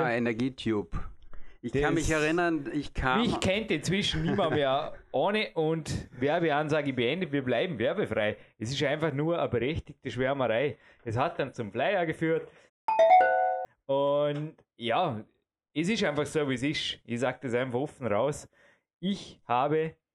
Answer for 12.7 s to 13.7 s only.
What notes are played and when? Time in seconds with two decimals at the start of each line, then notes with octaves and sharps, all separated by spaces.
12.88 A5
12.99 E5
13.10 F#5
13.21 C5